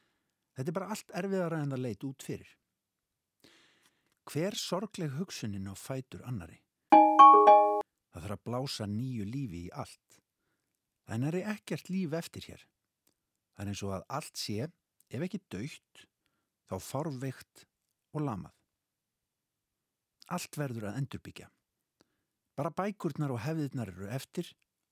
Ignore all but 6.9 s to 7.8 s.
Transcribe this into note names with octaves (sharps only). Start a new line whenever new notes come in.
D#4 D#5 G#5
G#5 C#6
G#4
D#5 G#5